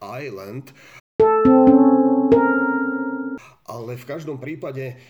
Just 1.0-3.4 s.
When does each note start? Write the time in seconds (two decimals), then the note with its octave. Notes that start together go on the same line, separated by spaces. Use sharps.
1.20 A4
1.45 C4
1.67 C#4
2.32 A#4